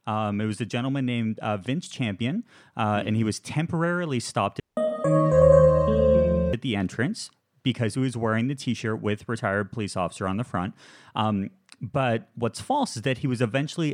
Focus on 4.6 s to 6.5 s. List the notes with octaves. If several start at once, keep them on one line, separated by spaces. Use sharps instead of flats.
A#3 D#5
D#3 C#5
D#2 C5
C#5
C5
D#2
A3
F3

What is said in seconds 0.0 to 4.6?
Um, it was a gentleman named uh, Vince Champion, uh, and he was temporarily stopped